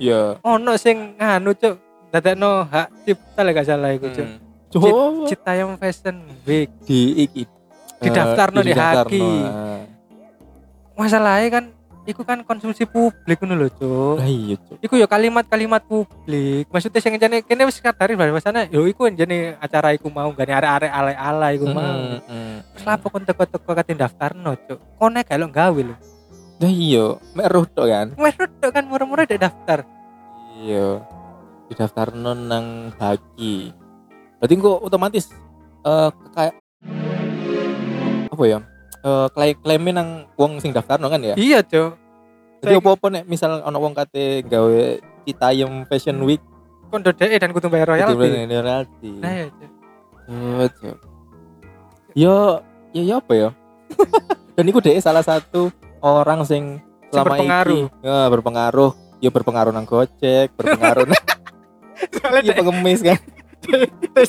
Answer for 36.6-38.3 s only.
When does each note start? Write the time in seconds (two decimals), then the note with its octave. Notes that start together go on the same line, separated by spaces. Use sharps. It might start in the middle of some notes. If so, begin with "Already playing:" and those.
36.80 D#3 F#3 A3
37.25 F3 G#3 C#4 F4 G#4
37.70 C#3 F#3 A3 C4 E4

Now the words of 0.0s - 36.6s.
iya Ono sing nganu, Cuk. Dadekno hak cipta lek gak salah iku, Cuk. Hmm. Cuk, Citayam Fashion Week. di iki Didaftarno Eh, di didaftarno, Haki. ah. masalahnya kan iku kan konsumsi publik ngono lho cuk. Lah iya cuk. Iku ya kalimat-kalimat publik. Maksudnya sing jane kene wis kadari bahasane yo iku jane acara iku mau gane arek-arek alay-alay iku mau. Hmm, hmm. terus lapo kon teko-teko kate daftarno cuk. Kone gak lo gawe lho. Lah iya mek roh tok kan? Wes rodok kan murah-murah dek daftar. Iya. Didaftarno nang Haki berarti kok otomatis eh kayak